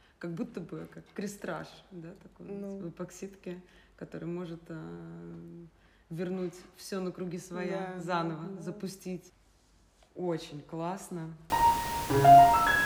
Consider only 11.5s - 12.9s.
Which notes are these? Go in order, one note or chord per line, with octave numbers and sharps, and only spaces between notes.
A#5
C#3
F5
A#5
E6
G#6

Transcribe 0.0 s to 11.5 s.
как будто бы как крестраж, да, такой ну. в эпоксидке, который может а, вернуть все на круги своя, да, заново да, да. запустить. Очень классно.